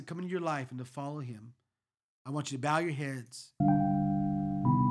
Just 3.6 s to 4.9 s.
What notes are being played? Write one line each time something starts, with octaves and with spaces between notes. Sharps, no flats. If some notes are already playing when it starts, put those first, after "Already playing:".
Already playing: D3 G3 D4 F5
G5
C3 D#3 G3 B3 D#4 B5